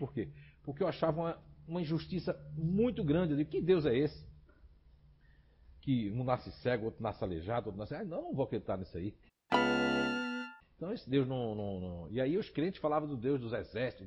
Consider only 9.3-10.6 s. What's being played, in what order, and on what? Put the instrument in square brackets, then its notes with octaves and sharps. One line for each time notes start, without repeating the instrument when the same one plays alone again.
[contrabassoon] C#2 [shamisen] C#3 B5 [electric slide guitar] B3 [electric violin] A5 F6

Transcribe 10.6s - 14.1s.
Então esse Deus não, não, não, E aí os crentes falavam do Deus dos exércitos,